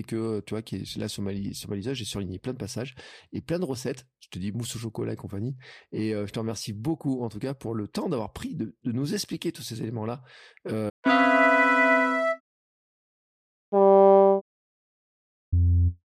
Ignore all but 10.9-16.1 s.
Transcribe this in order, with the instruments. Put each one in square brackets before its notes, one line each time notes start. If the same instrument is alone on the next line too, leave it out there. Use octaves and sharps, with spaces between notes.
[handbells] C4 D#6 [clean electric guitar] C#4 F5 [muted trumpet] B4 [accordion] E5
[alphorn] G3
[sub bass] F2